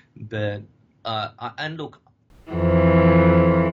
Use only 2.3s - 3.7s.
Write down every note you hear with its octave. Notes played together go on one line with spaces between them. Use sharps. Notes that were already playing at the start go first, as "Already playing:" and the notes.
F2 E3